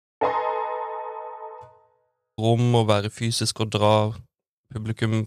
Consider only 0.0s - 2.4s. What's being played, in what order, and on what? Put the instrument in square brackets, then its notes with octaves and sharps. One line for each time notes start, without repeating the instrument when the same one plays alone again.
[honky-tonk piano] A4 B4 D#5 G#5 A#5 C6